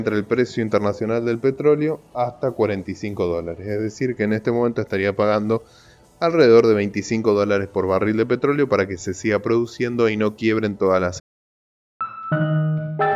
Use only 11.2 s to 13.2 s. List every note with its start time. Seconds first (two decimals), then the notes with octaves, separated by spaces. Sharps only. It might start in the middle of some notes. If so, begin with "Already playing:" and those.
12.01 E6
12.32 D#3 D#5 F#6
12.99 G#4 D#5 G5 E6 A6